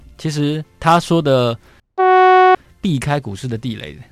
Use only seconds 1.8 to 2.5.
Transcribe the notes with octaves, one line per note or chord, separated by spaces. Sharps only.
F#4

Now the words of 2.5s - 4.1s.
避开股市的地雷，